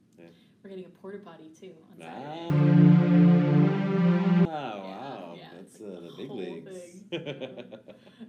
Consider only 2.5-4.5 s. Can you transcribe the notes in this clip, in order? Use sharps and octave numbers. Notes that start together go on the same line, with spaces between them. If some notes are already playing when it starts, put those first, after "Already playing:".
Already playing: D3 F3
F3
F3
G3
F3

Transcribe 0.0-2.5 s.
Yeah. We're getting a porta potty too on Ah, Saturday.